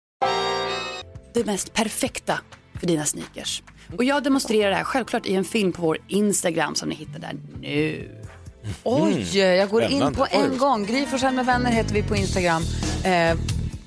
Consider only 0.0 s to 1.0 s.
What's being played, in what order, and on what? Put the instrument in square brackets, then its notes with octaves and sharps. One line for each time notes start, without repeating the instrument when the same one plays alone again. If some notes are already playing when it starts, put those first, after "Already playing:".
[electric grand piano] A#1 C5 [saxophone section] B3 E4 G4 [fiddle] A#4 A#5 [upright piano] G5
[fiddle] F#4 D#6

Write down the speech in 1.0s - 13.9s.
det mest perfekta för dina sneakers. Och jag demonstrerar det här självklart i en film på vår Instagram som ni hittar där nu. Oj, jag går in på en Oj. gång. Gry Forssell med vänner heter vi på Instagram. Eh,